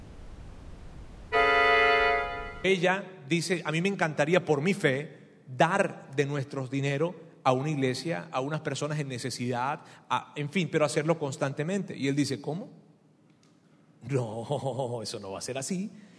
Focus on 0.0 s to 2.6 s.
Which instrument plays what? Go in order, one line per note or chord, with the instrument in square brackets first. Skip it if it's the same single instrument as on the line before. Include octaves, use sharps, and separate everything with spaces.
[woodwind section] C#4 G#4 A4 B4 F5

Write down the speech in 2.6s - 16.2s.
ella dice, a mí me encantaría por mi fe dar de nuestros dinero a una iglesia, a unas personas en necesidad, en fin, pero hacerlo constantemente. Y él dice, ¿cómo? No, eso no va a ser así.